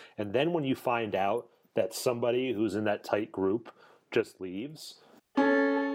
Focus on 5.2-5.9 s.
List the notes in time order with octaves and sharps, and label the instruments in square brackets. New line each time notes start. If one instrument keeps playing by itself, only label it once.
[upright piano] C#4 [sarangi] A4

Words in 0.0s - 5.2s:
And then when you find out that somebody who's in that tight group just leaves,